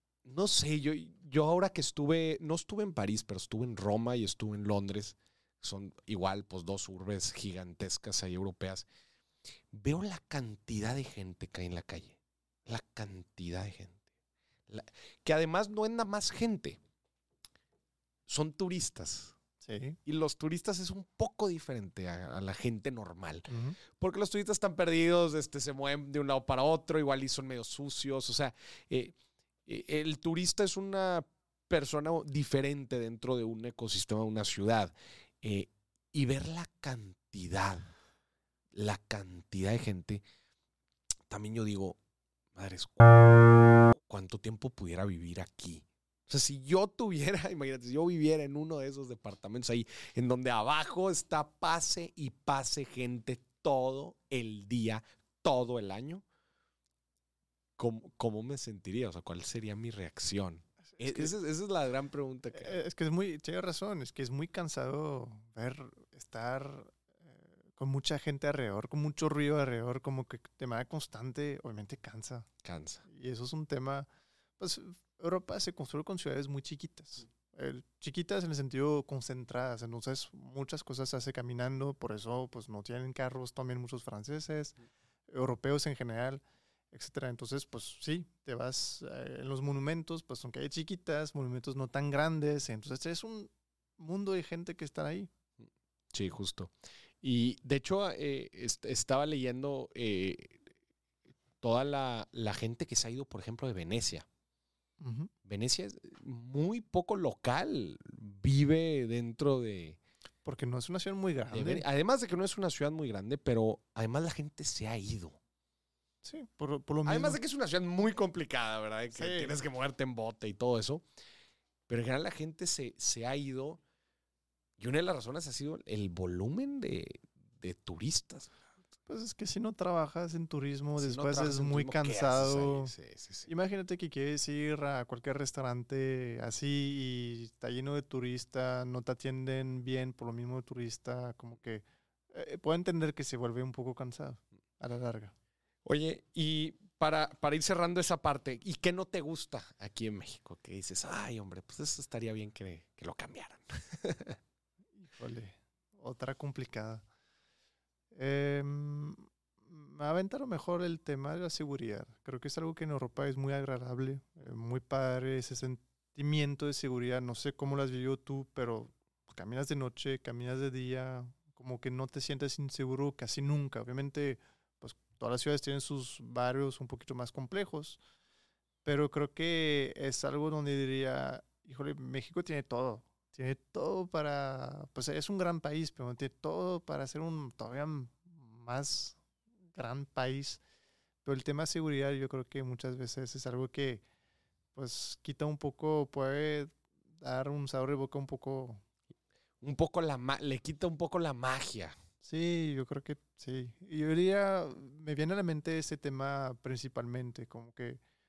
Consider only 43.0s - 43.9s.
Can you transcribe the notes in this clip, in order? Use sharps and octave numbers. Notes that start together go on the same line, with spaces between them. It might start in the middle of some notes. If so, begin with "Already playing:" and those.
Already playing: A#2